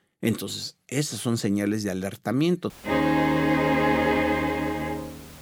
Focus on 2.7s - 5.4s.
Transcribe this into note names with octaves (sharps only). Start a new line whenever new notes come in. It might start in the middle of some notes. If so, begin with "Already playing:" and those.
D#2 C#4 D#4 G#4 C5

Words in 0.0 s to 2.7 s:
Entonces, esas son señales de alertamiento.